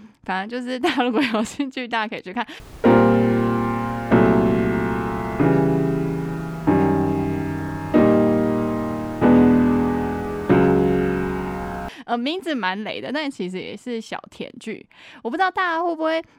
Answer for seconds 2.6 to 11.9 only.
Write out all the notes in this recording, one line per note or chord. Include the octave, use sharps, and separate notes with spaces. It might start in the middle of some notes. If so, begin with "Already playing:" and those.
A#2 G3 C4 F4 A#4
C2 A#2 F#3 A3
C#3 E3 G3
F#2 D#3 G3
A#2 G3 A#3 D#4
E2 B2 G#3 B3 D4
C#2 C#3 F#3